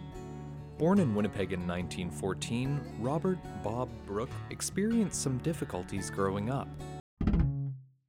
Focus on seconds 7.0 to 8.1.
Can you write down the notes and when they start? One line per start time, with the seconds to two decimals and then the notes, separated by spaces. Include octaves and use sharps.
7.21 F#2
7.27 G3
7.33 E3
7.39 C#3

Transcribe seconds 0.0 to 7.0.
Born in Winnipeg in 1914, Robert Bob Brooke experienced some difficulties growing up,